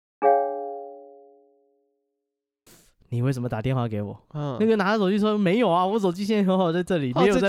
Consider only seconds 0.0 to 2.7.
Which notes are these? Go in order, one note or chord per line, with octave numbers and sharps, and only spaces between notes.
D4 G#4 C#5 F5 G5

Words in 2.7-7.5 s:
你为什么打电话给我？嗯，那个拿着手机说没有啊，我手机现在很好在这里，没有在播啊。